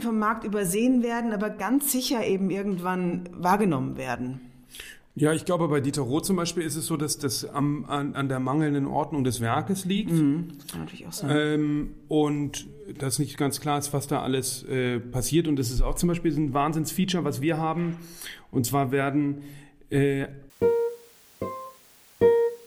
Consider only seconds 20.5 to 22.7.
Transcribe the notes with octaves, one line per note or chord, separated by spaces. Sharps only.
A#4
C5
A#4